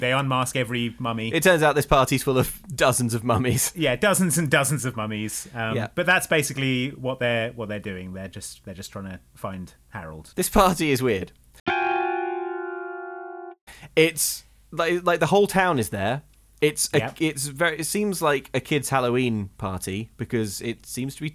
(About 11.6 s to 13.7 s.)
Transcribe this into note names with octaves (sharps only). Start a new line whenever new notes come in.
F4 F#4 G5 G#5